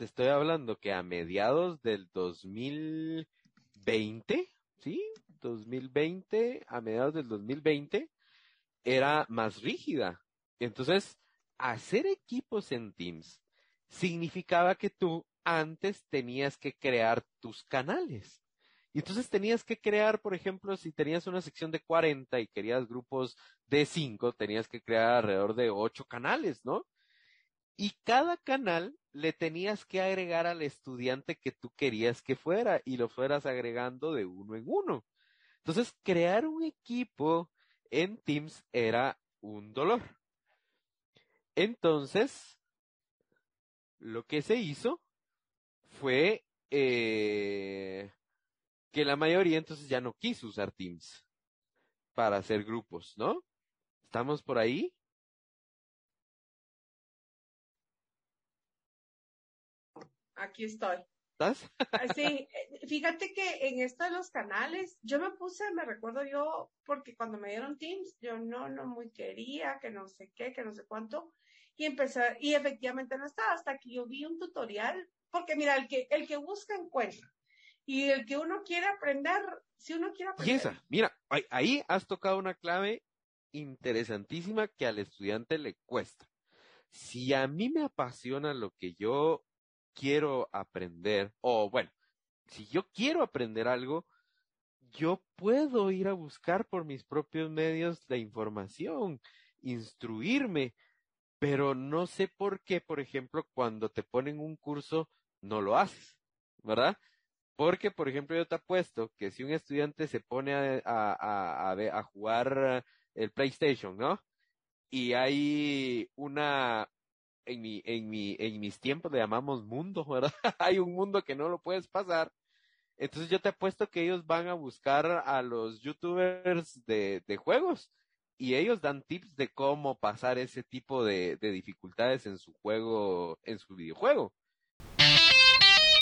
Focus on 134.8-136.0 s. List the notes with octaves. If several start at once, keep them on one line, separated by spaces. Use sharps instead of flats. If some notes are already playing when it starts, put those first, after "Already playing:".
D3
E4
C5
G4
D#5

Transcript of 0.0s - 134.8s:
estoy hablando que a mediados del 2020, ¿sí? 2020, a mediados del 2020, era más rígida. Entonces, hacer equipos en Teams significaba que tú antes tenías que crear tus canales. Y entonces tenías que crear, por ejemplo, si tenías una sección de 40 y querías grupos de 5, tenías que crear alrededor de 8 canales, ¿no? Y cada canal le tenías que agregar al estudiante que tú querías que fuera y lo fueras agregando de uno en uno. Entonces, crear un equipo en Teams era un dolor. Entonces, lo que se hizo fue eh, que la mayoría entonces ya no quiso usar Teams para hacer grupos, ¿no? ¿Estamos por ahí? Aquí estoy. ¿Estás? Ah, sí, eh, fíjate que en esto de los canales, yo me puse, me recuerdo yo, porque cuando me dieron Teams, yo no, no muy quería, que no sé qué, que no sé cuánto, y empecé, y efectivamente no estaba, hasta que yo vi un tutorial, porque mira, el que, el que busca encuentra, y el que uno quiere aprender, si uno quiere aprender. Piensa, mira, ahí has tocado una clave interesantísima que al estudiante le cuesta. Si a mí me apasiona lo que yo quiero aprender, o bueno, si yo quiero aprender algo, yo puedo ir a buscar por mis propios medios la información, instruirme, pero no sé por qué, por ejemplo, cuando te ponen un curso, no lo haces, ¿verdad? Porque, por ejemplo, yo te apuesto que si un estudiante se pone a, a, a, a jugar el PlayStation, ¿no? Y hay una, en mi, en mi, en mis tiempos le llamamos mundo, ¿verdad? Hay un mundo que no lo puedes pasar. Entonces yo te apuesto que ellos van a buscar a los youtubers de, de juegos y ellos dan tips de cómo pasar ese tipo de, de dificultades en su juego, en su videojuego.